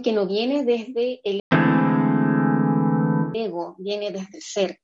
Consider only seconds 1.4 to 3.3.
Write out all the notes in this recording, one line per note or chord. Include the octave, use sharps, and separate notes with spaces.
D3 E3 G#3 A3 C4